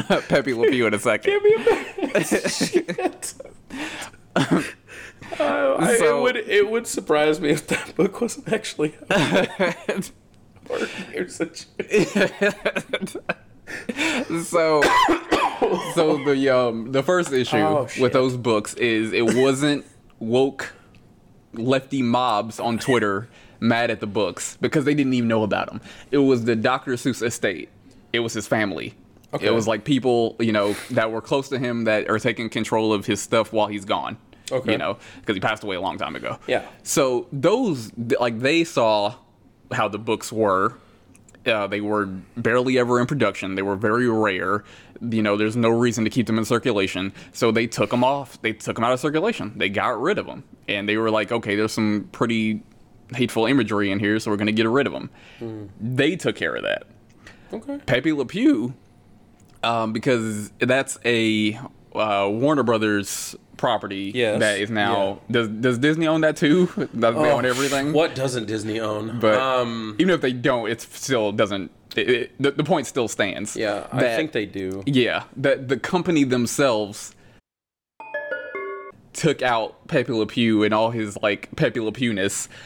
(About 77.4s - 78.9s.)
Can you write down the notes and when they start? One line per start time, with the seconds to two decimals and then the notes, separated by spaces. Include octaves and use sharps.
78.00 A5
78.14 D5
78.31 C5
78.55 G4